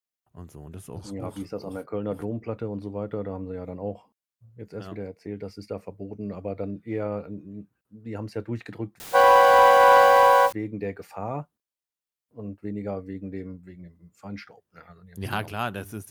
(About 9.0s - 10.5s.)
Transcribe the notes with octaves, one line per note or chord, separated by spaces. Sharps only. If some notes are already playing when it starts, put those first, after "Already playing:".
B4 C#5 F#5 G5 B5